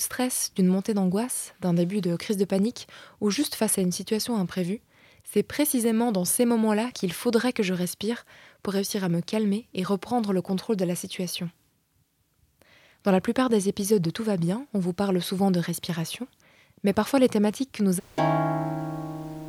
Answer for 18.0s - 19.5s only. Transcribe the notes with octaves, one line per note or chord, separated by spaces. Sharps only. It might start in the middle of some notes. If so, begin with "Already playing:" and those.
D#3 C#4 E4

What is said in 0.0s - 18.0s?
de stress, d'une montée d'angoisse, d'un début de crise de panique, ou juste face à une situation imprévue, c'est précisément dans ces moments-là qu'il faudrait que je respire pour réussir à me calmer et reprendre le contrôle de la situation. Dans la plupart des épisodes de Tout va bien, on vous parle souvent de respiration, mais parfois les thématiques que nous